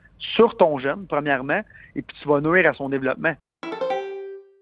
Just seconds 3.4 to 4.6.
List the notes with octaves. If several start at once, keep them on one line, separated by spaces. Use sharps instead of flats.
E4
A4
C5
G4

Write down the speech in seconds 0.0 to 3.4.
sur ton jeune, premièrement, et puis tu vas nuire à son développement.